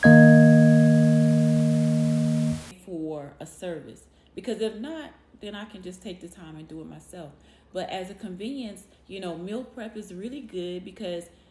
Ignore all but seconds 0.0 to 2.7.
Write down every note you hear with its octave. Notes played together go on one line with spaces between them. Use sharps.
D#3 A#3 D#5 G#6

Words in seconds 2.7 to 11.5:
for a service. Because if not, then I can just take the time and do it myself. But as a convenience, you know, meal prep is really good because,